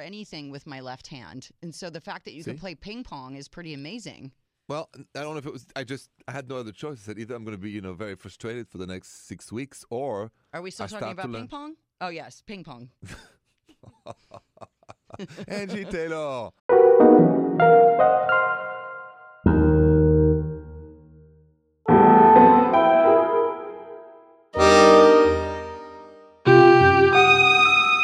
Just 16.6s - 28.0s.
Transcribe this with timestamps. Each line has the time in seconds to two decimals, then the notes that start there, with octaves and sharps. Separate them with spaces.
16.69 F#4 G4 A#4 B4
17.00 A#3 B3 D#4 F#4 G#4 F#5
17.19 E3 F#3 C#4
17.60 A#4 F5
17.99 C5 D#5 F#5
18.29 C6 F6
19.46 D#2
21.88 E2 A2 G3 A4
22.36 F#3 B3 C4
22.73 E4 G5
23.04 G#4 A#4
24.56 E2 G3 D4 D#4 A#4 D#5
26.47 C3 F4 G4
26.81 F#2
27.15 F#5 D#6
27.65 E6